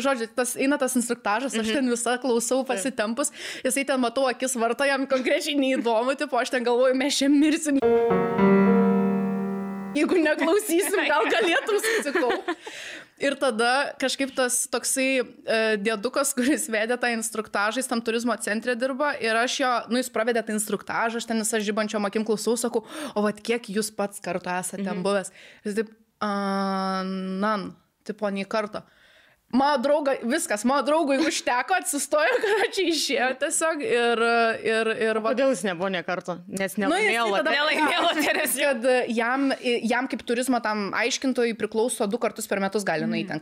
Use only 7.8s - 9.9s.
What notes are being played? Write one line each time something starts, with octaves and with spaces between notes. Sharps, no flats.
A#3
F#3
G3
A#3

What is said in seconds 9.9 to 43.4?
jeigu neklausysim, gal galėtum susikaupti. Ir tada kažkaip tas toksai e, dėdukas, kuris vedė tą instruktažą, jis tam turizmo centre dirba ir aš jo, nu jis pravedė tą instruktažą, aš ten visą žybančio akim klausau, sakau, o vad kiek jūs pats kartu esate mhm. buvęs. Jis taip, nan, tipo, nei karto. Mano draugai, viskas, mano draugui užteko, atsistojo, kad čia išėjo tiesiog ir... ir, ir va... Kodėl jis nebuvo ne karto? Nes nelaimėjo nu, loterijos. Kad jam, jam kaip turizmo tam aiškintojui priklauso du kartus per metus gali nueiti ten